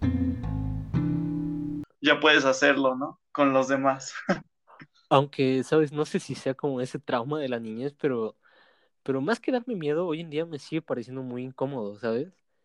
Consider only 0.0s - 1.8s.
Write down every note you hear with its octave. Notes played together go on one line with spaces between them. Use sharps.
F2 A#2 B3 C4
G#1
C3 E3 C4 D4